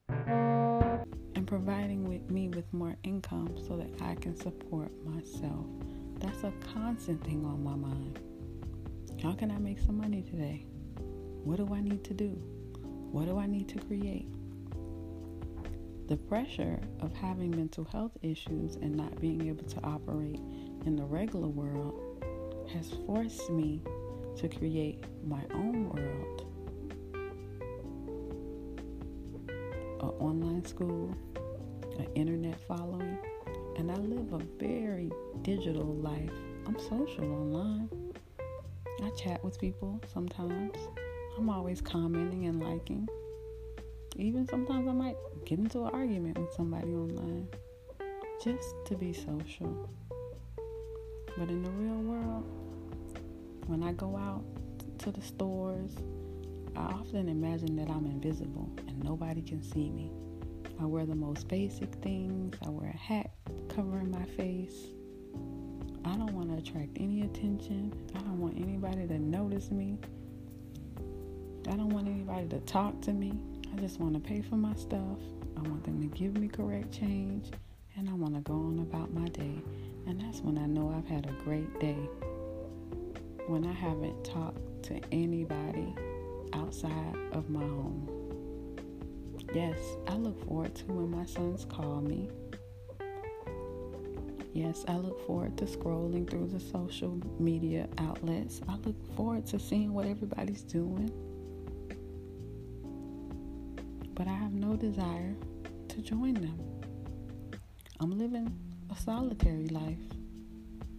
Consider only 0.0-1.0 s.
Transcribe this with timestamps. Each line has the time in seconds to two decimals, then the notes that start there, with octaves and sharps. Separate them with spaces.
0.09 B2 D3
0.27 C#3 A#3
0.80 F#2 B3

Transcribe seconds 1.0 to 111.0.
and providing with me with more income so that I can support myself. That's a constant thing on my mind. How can I make some money today? What do I need to do? What do I need to create? The pressure of having mental health issues and not being able to operate in the regular world has forced me to create my own world. An online school, an internet following, and I live a very digital life. I'm social online. I chat with people sometimes. I'm always commenting and liking. Even sometimes I might get into an argument with somebody online just to be social. But in the real world, when I go out to the stores, I often imagine that I'm invisible and nobody can see me. I wear the most basic things. I wear a hat covering my face. I don't want to attract any attention. I don't want anybody to notice me. I don't want anybody to talk to me. I just want to pay for my stuff. I want them to give me correct change. And I want to go on about my day. And that's when I know I've had a great day. When I haven't talked to anybody outside of my home. Yes, I look forward to when my sons call me. Yes, I look forward to scrolling through the social media outlets. I look forward to seeing what everybody's doing. But I have no desire to join them. I'm living a solitary life.